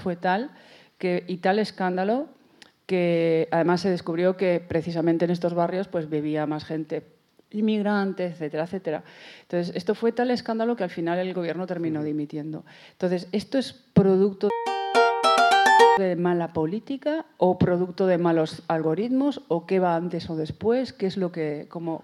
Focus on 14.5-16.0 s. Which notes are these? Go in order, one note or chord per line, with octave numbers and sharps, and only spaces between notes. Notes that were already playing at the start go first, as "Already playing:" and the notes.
Already playing: A#4
G4
A#4 F5
G4 E5
F5
G4 G5
A5
A#4 A#5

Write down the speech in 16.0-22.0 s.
de mala política o producto de malos algoritmos o qué va antes o después? ¿Qué es lo que, cómo,